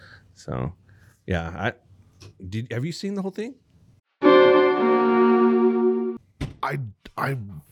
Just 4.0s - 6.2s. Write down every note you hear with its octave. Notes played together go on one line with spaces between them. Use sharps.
D4 F#4 C5
A#3